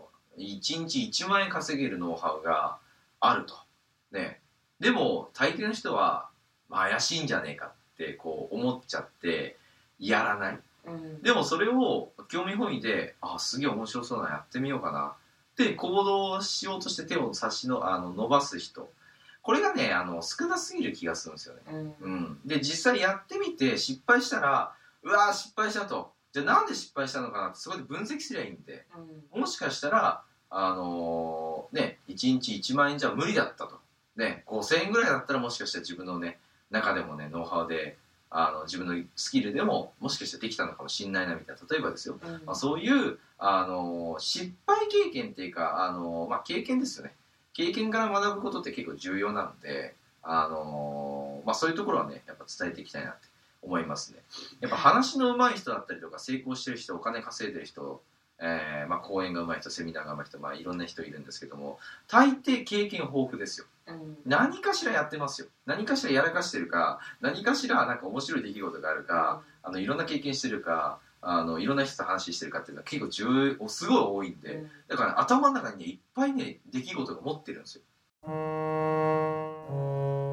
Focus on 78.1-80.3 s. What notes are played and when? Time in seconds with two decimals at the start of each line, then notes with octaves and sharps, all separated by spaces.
78.27 D#3
79.67 C#3